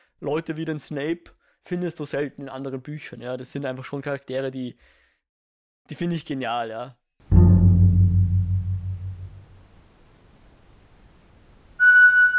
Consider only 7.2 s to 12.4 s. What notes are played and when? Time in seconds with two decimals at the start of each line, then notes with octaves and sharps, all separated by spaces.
7.32 G1 F#2 F3
11.80 F#6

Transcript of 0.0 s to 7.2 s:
Leute wie den Snape findest du selten in anderen Büchern, ja. Das sind einfach schon Charaktere, die, die finde ich genial, ja.